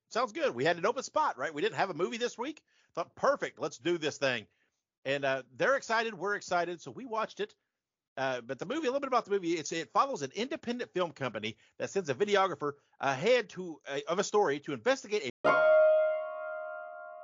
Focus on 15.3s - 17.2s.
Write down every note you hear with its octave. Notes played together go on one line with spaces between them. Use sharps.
D#5 F5 C6 C#6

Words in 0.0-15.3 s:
Sounds good." We had an open spot, right? We didn't have a movie this week. Thought perfect. Let's do this thing. And uh, they're excited. We're excited. So we watched it. Uh, but the movie, a little bit about the movie, it's, it follows an independent film company that sends a videographer ahead to uh, of a story to investigate a